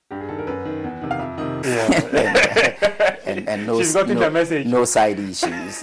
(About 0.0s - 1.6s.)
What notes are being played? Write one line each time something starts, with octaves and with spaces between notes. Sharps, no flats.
G2 G4
G#4
D#3 A4
A#4
F#2 B4
D#3
E2
C3 D#3
F5
F2 E5
C3 D#3 D#5